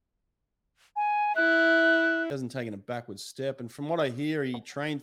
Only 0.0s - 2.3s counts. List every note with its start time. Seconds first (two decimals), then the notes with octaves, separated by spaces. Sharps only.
0.96 G#5
1.36 E4 F#6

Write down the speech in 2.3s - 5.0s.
hasn't taken a backward step. And from what I hear, he trained